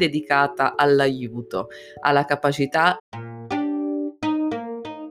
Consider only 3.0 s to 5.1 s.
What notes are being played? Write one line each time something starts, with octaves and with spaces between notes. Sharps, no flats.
A#2
D4 G4
D#4
A#3
D#4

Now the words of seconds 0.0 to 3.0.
dedicata all'aiuto, alla capacità